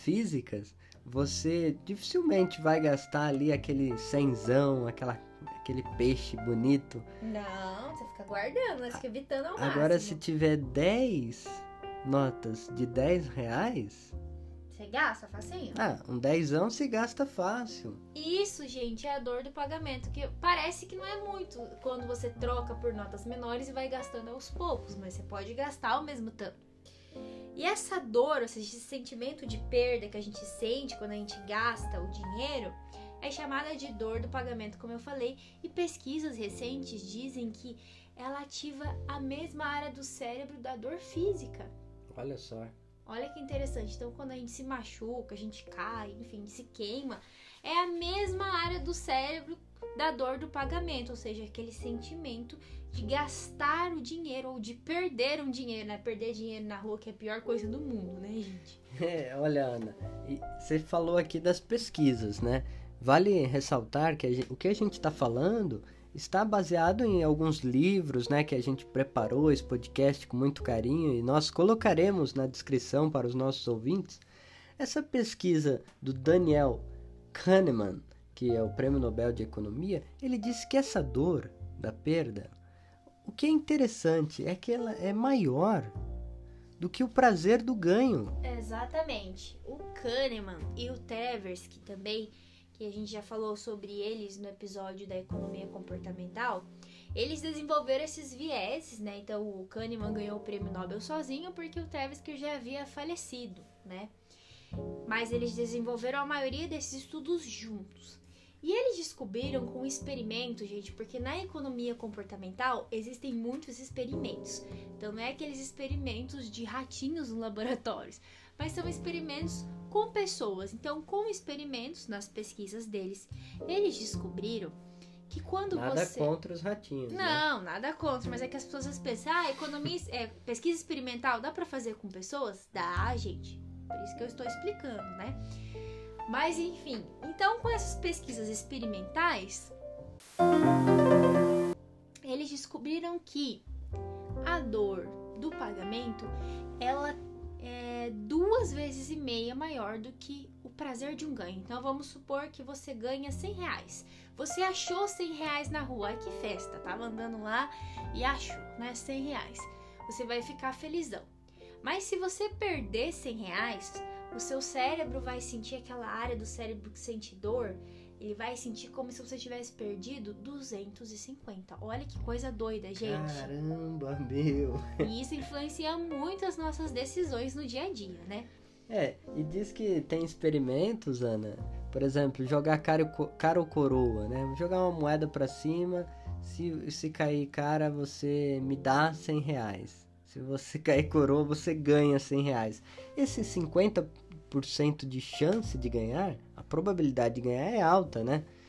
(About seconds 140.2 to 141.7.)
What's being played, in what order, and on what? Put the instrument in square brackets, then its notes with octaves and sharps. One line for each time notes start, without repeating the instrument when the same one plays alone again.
[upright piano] F2 [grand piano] F4
[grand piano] D#4
[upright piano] C3 [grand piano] F4
[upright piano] F2 [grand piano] G4
[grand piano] D5
C5
[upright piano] F2 [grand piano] D5
[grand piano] C5
[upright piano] F3 [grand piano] D5